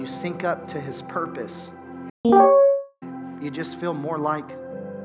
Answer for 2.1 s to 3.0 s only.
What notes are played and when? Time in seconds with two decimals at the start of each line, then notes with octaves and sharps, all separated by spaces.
2.25 A#3
2.32 G4
2.40 C#5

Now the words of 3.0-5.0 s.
you just feel more like